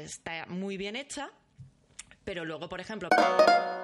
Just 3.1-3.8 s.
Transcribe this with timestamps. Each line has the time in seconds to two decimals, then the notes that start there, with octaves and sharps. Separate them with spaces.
3.11 F#5
3.18 F#3 B3 D#4 F5
3.39 D#5
3.47 F5